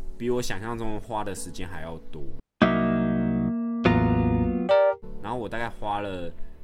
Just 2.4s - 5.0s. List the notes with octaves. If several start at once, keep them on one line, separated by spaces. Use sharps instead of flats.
C2 F#3 A#3 D#4 E5
A1 E2 F#3 B3 F4 A#5
G4 A#4 D5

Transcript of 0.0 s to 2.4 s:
比我想象中花的时间还要多。